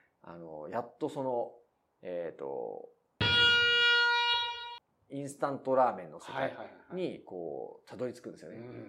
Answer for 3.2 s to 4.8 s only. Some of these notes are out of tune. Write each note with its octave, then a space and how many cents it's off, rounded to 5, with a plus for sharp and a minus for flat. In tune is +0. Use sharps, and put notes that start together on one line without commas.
A#4 +40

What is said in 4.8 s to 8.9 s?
インスタントラーメンの世界。に、こう、たどり着くんですようね。